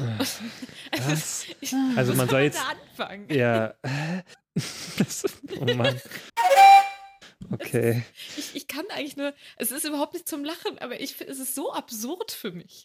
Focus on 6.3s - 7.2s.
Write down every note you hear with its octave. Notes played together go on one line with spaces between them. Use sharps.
A#5
F#5
C#5
G5